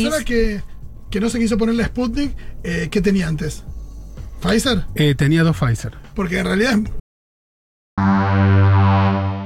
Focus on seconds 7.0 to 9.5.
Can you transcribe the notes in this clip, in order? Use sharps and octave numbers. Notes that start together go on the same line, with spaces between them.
G2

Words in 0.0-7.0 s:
persona que, que no se quiso poner la Sputnik, eh, ¿qué tenía antes? ¿Pfizer? Eh, tenía dos Pfizer. Porque en realidad